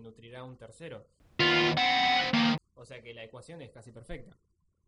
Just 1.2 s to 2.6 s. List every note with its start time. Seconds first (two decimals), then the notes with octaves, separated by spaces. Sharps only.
1.40 D#2 B3 F4
1.77 B3 C4 F#5
2.34 D#3 F3 A#3